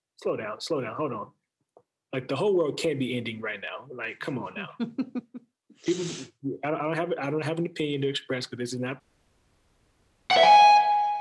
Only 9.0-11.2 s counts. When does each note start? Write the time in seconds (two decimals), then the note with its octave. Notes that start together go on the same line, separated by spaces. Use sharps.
10.31 F#5
10.37 E5
10.43 G#5